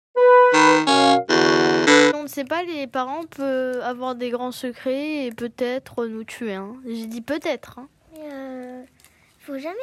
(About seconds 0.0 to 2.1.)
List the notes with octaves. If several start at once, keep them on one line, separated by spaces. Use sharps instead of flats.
B4
D#3
F#2 B2 C#4 F5
E2 D3 F#4
D3 B4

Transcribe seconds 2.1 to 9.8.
on ne sait pas, les parents peuvent avoir des grands secrets et peut-être nous tuer. Hein. J'ai dit peut-être. Hein. Euh, faut jamais